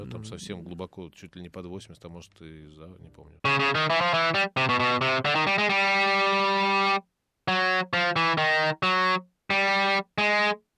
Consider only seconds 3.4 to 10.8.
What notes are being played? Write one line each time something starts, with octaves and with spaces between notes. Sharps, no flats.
C#3
C#3
D#3
E3
F3
E3
G3
C3
B2
B2
C3
D3
D#3
G3
G#3
G3
F#3
F3
E3
D#3
F#3
G3
G#3